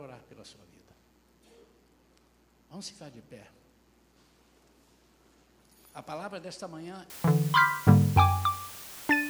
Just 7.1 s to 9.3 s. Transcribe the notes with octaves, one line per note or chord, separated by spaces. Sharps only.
D3 E3
B5 C6 D6 F6 G6 B6
G#2 D3 G3 A#3
F#2 G5 G#5 D6
D6
D4 A6 D#7